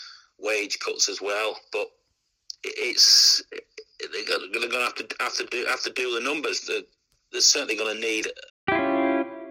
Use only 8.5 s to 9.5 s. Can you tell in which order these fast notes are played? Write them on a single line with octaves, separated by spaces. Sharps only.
G4 E4 F4 C#4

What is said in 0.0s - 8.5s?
wage cuts as well, but it's they're going to have to have to do have to do the numbers. They're, they're certainly going to need